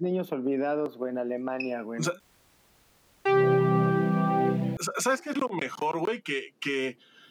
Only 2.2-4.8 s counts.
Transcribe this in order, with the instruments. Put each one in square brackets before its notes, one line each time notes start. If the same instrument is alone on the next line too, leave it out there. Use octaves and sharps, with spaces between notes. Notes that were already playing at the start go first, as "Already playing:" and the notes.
[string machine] C3 E3 G3 [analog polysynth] G4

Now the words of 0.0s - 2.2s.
niños olvidados, güey, en Alemania, güey.